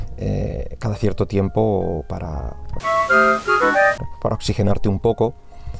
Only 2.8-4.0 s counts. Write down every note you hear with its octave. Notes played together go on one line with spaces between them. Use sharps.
E5 C#6
A3 G4 C5 D#6 F6
F#4 G#4 F6
G#3 D4 E4 F#4 A4 B4
D5 D#5 G5